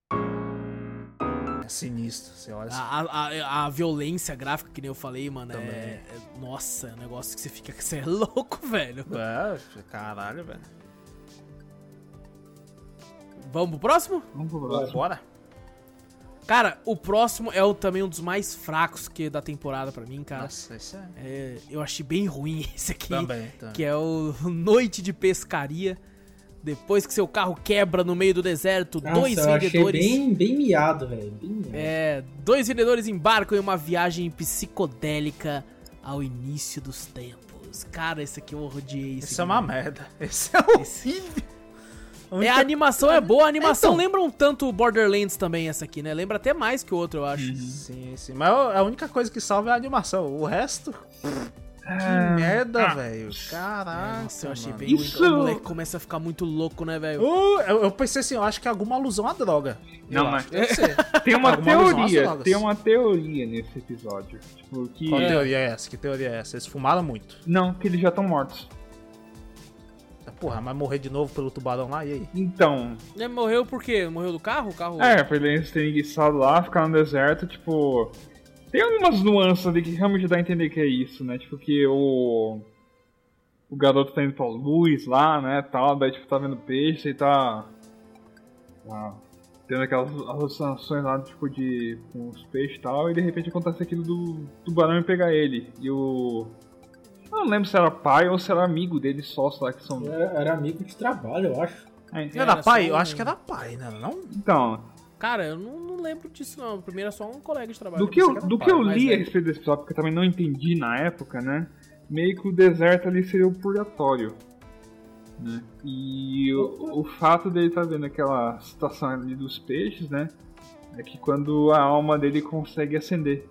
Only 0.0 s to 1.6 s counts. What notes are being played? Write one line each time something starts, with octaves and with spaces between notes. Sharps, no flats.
A#1 A#2 G#3 C#4 C#6
D#2 C#3 E3 B3 D#4 D#6
E6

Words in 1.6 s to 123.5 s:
sinistro, você olha assim. A, a, a, a violência gráfica, que nem eu falei, mano, é, Também. é- Nossa, é um negócio que você fica. Você é louco, velho. É, caralho, velho. Vamos pro próximo? vamos pro próximo. Bora? Cara, o próximo é o, também um dos mais fracos que da temporada pra mim, cara. Nossa, isso é. É, eu achei bem ruim esse aqui. Também, também. Que é o Noite de Pescaria. Depois que seu carro quebra no meio do deserto, Nossa, dois eu achei vendedores. bem, bem miado, velho. Bem miado. É, dois vendedores embarcam em uma viagem psicodélica ao início dos tempos. Cara, esse aqui eu odiei. esse Isso é uma merda. Esse é horrível. É, a animação é boa, a animação Então. lembra um tanto Borderlands também, essa aqui, né? Lembra até mais que o outro, eu acho. Sim, sim. Mas a única coisa que salva é a animação. O resto. Que merda, velho. Caralho. É, Nossa, eu achei mano. bem. Isso- O moleque começa a ficar muito louco, né, velho? Uh, eu, eu pensei assim, eu acho que é alguma alusão à droga. Não, Eu mas-. Tem uma Alguma alusão às teoria, tem uma teoria nesse episódio. Tipo, que. Qual teoria é essa? Que teoria é essa? Eles fumaram muito. Não, que eles já estão mortos. Porra, mas morrer de novo pelo tubarão lá, e aí? Então, Ele morreu por quê? Morreu do carro? O carro. é, pra eles terem guiçado lá, ficar no deserto, tipo. Tem algumas nuances ali que realmente dá a entender que é isso, né? Tipo, que o. O garoto tá indo pra luz lá, né? Tal, daí, tipo, tá vendo peixe e tá. tá tendo aquelas alucinações lá, tipo, de. com os peixes e tal, e de repente acontece aquilo do tubarão e pegar ele. E o. Eu não lembro se era pai ou se era amigo dele, sócio lá que são. Era, era amigo de trabalho, eu acho. É, Era, Era pai? só Eu um- acho que era pai, né? Não? então, Cara, eu não, não lembro disso, não. Primeiro é só um colega de trabalho. Do que, eu, do era que pai, eu li a né, respeito desse episódio, porque eu também não entendi na época, né? Meio que o deserto ali seria o purgatório. Né? E o, o fato dele estar vendo aquela situação ali dos peixes, né? É que quando a alma dele consegue ascender.